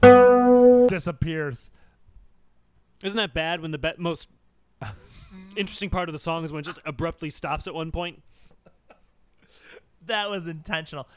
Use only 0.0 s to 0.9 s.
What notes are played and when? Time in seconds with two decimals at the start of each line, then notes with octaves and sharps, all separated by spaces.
0.03 B3